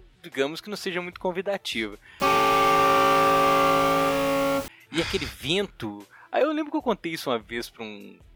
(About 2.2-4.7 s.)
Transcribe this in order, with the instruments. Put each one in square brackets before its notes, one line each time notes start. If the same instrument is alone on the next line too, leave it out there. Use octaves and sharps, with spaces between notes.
[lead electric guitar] C#4 A4 [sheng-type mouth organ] G4